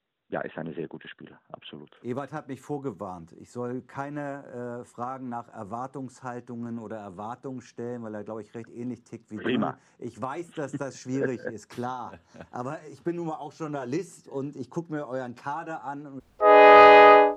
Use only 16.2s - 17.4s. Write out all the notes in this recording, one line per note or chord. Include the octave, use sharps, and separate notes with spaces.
D4 G#4 B4 D#5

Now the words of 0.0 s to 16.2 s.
ja, ist eine sehr gute Spieler, absolut. Ewald hat mich vorgewarnt. Ich soll keine äh, Fragen nach Erwartungshaltungen oder Erwartungen stellen, weil er, glaube ich, recht ähnlich tickt wie Prima. du. Ich weiß, dass das schwierig ist, klar. Aber ich bin nun mal auch Journalist und ich gucke mir euren Kader an und